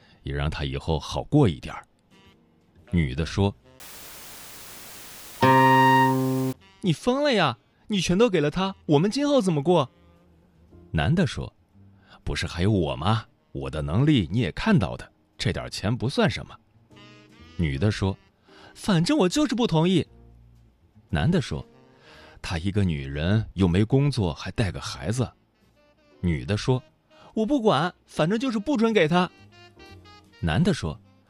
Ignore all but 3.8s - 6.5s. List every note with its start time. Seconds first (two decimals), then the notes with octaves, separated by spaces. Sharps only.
5.42 C3 A#5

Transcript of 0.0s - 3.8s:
也让他以后好过一点。女的说